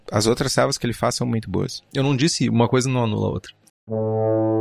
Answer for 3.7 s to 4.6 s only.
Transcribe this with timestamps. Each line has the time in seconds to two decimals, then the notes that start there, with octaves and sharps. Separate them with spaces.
3.91 A2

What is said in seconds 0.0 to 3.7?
As outras cevas que ele faz são muito boas. Eu não disse uma coisa não anula a outra.